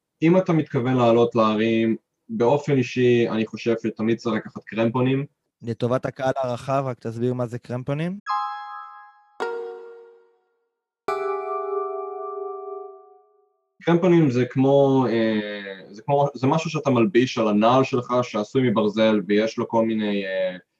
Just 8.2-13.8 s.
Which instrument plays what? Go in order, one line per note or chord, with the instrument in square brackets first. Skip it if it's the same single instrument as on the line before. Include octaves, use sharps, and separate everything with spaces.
[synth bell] G#5 C6 D#6 E6 G#6
[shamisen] F#4 A#4
[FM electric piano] G4 G#4 E5 F#5 D6